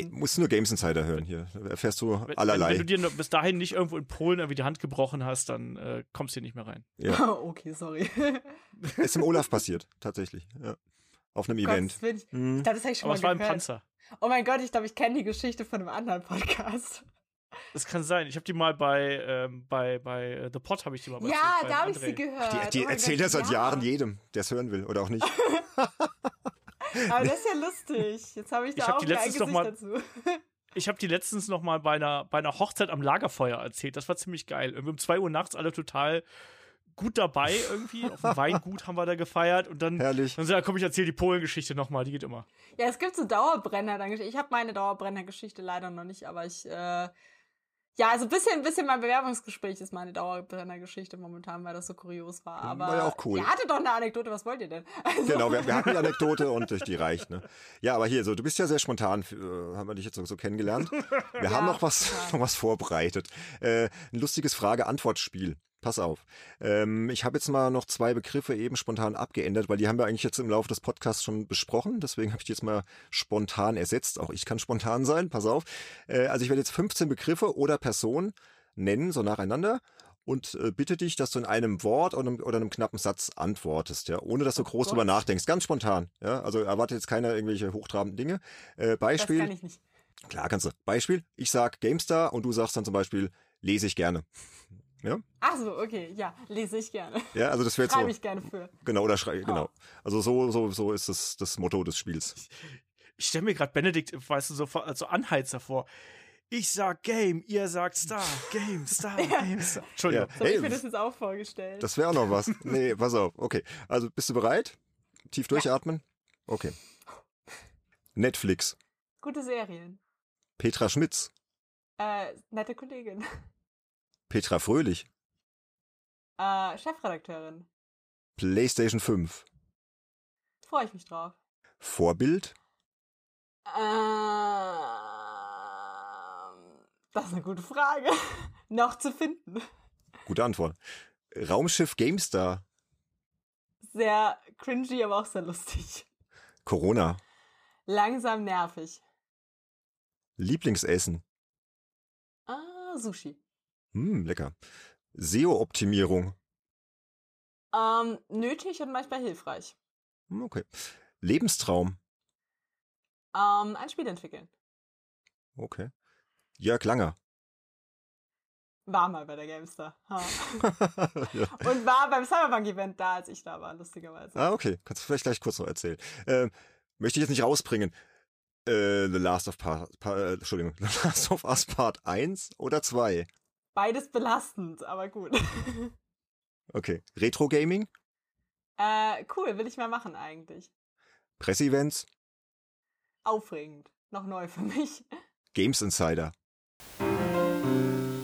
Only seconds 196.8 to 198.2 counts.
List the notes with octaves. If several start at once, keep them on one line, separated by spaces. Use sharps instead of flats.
E1 G#2 G3 E4
F3 G#3
D4 F4 C5 F5
C3 F#3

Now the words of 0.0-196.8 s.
Ey, musst du nur Games Insider weiterhören hier. Da erfährst du allerlei. Wenn, wenn, du dir bis dahin nicht irgendwo in Polen irgendwie die Hand gebrochen hast, dann äh, kommst du hier nicht mehr rein. Ja. okay, sorry. Ist im Olaf passiert, tatsächlich. Ja. Auf einem Gott, Event. Ich, mhm. ich glaube, das ich schon Aber mal es war gehört. ein Panzer. Oh mein Gott, ich glaube, ich kenne die Geschichte von einem anderen Podcast. Das kann sein. Ich habe die mal bei ähm, bei bei äh, The Pot habe ich die mal. Ja, da habe ich sie gehört. Die, die oh erzählt ja seit Jahren jedem, der es hören will oder auch nicht. Aber das ist ja lustig. Jetzt habe ich da ich hab auch die letztens Gesicht mal, dazu. Ich habe die letztens noch mal bei einer bei einer Hochzeit am Lagerfeuer erzählt. Das war ziemlich geil. Irgendwie um zwei Uhr nachts alle total gut dabei irgendwie. Auf dem Weingut haben wir da gefeiert und dann, Herrlich. dann so, ja, komm, ich erzähle die Polengeschichte noch mal. Die geht immer. Ja, es gibt so Dauerbrenner. Ich habe meine Dauerbrenner-Geschichte leider noch nicht, aber ich äh, ja, also ein bisschen, bisschen mein Bewerbungsgespräch ist meine Dauerbrenner-Geschichte momentan, weil das so kurios war. Aber war ja auch cool. Ihr hattet doch eine Anekdote, was wollt ihr denn? Also. Genau, wir, wir hatten die Anekdote und die reicht, ne? Ja, aber hier, so, du bist ja sehr spontan, äh, haben wir dich jetzt so, so kennengelernt. Wir ja, haben noch was, ja. noch was vorbereitet. Äh, ein lustiges Frage-Antwort-Spiel. Pass auf. Ähm, ich habe jetzt mal noch zwei Begriffe eben spontan abgeändert, weil die haben wir eigentlich jetzt im Laufe des Podcasts schon besprochen. Deswegen habe ich die jetzt mal spontan ersetzt. Auch ich kann spontan sein. Pass auf. Äh, also ich werde jetzt 15 Begriffe oder Personen nennen, so nacheinander. Und äh, bitte dich, dass du in einem Wort oder einem, oder einem knappen Satz antwortest, ja, ohne dass du oh groß drüber nachdenkst. Ganz spontan, ja. Also erwarte jetzt keiner irgendwelche hochtrabenden Dinge. Äh, Beispiel. Das kann ich nicht. Klar kannst du. Beispiel, ich sag GameStar und du sagst dann zum Beispiel, lese ich gerne. Ja? Ach so, okay, ja, lese ich gerne. Ja, also das wäre jetzt Schreibe so. ich gerne für. Genau, oder schreibe, oh. genau. Also so, so, so ist das, das Motto des Spiels. Ich, stelle mir gerade Benedikt, weißt du, so also Anheizer vor. Ich sag Game, ihr sagt Star, Game, Star, Game, Star. Entschuldigung. Ja. So hey, ich mir das jetzt auch vorgestellt. Das wäre auch noch was. Nee, pass auf. Okay, also bist du bereit? Tief durchatmen? Okay. Netflix. Gute Serien. Petra Schmitz. Äh, nette Kollegin. Petra Fröhlich. Äh, Chefredakteurin. PlayStation 5. Freue ich mich drauf. Vorbild? Ähm, das ist eine gute Frage. Noch zu finden. Gute Antwort. Raumschiff GameStar. Sehr cringy, aber auch sehr lustig. Corona. Langsam nervig. Lieblingsessen. Ah, Sushi. Hm, lecker. SEO-Optimierung. Ähm, nötig und manchmal hilfreich. Hm, okay. Lebenstraum. Ähm, ein Spiel entwickeln. Okay. Jörg Langer. War mal bei der Gamestar. Ha. ja. Und war beim Cyberpunk-Event da, als ich da war, lustigerweise. Ah, okay. Kannst du vielleicht gleich kurz noch erzählen. Ähm, möchte ich jetzt nicht rausbringen. Äh, The Last of Part, Part äh, Entschuldigung, The Last of Us Part 1 oder 2? Beides belastend, aber gut. okay. Retro Gaming? Äh, cool, will ich mal machen eigentlich. Presseevents? Aufregend. Noch neu für mich. Games Insider.